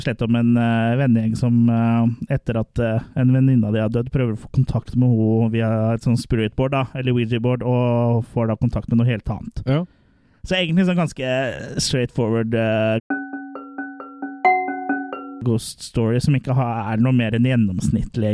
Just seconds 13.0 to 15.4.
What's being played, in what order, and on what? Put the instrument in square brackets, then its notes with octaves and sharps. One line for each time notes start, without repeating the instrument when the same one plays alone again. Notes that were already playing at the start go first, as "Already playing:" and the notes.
[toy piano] C#4
C#4
B4
C#4
B4
C#4
F#4 F#5
C#4
C#4
B4